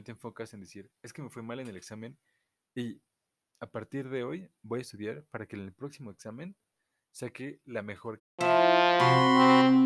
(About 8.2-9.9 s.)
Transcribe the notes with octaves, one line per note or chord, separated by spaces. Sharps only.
F3 E4
C3 F#4 B5 C6
C4